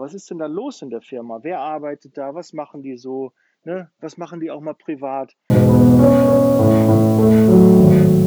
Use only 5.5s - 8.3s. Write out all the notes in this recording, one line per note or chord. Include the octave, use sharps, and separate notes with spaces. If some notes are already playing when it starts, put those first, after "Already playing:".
Already playing: E1 G#2 B2
B3
C#4
C#4
A2
A2
A3
F#3
G#1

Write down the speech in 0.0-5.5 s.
Was ist denn da los in der Firma? Wer arbeitet da? Was machen die so? Ne? Was machen die auch mal privat?